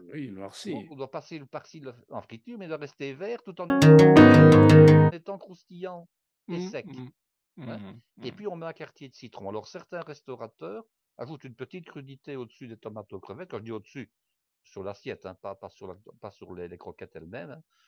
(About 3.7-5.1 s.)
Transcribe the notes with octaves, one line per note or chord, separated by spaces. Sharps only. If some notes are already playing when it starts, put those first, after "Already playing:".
Already playing: F#3 C#4
D#3
F#3
G#2 B3 D#4
D#3
G#2
D#3
D#3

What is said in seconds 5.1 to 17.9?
étant croustillant et mmh, sec. Mmh. Mmh et mmh. puis on met un quartier de citron. Alors certains restaurateurs ajoutent une petite crudité au-dessus des tomates aux crevettes. Quand je dis au-dessus, sur l'assiette, hein, pas, pas, sur, pas sur les, croquettes elles-mêmes, hein,